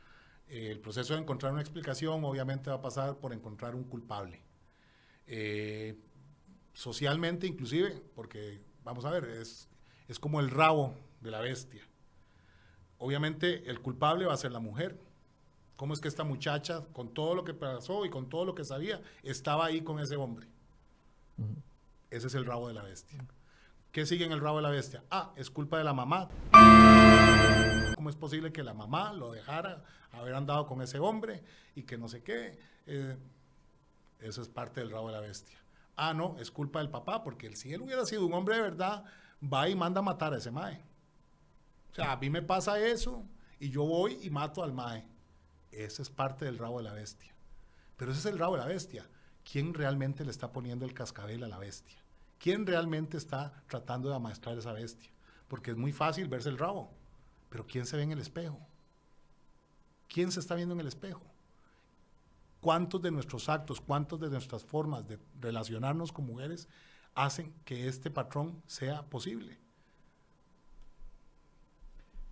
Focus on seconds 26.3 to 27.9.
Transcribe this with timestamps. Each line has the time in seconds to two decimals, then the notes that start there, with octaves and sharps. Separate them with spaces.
26.54 D2 A2 A3 F4 E5 D6 G6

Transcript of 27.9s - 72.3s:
¿Cómo es posible que la mamá lo dejara haber andado con ese hombre y que no sé qué? Eh, eso es parte del rabo de la bestia. Ah, no, es culpa del papá, porque si él hubiera sido un hombre de verdad, va y manda a matar a ese mae. O sea, a mí me pasa eso y yo voy y mato al mae. ese es parte del rabo de la bestia. Pero ese es el rabo de la bestia. ¿Quién realmente le está poniendo el cascabel a la bestia? ¿Quién realmente está tratando de amaestrar esa bestia? Porque es muy fácil verse el rabo, pero ¿quién se ve en el espejo? ¿Quién se está viendo en el espejo? ¿Cuántos de nuestros actos, cuántos de nuestras formas de relacionarnos con mujeres hacen que este patrón sea posible?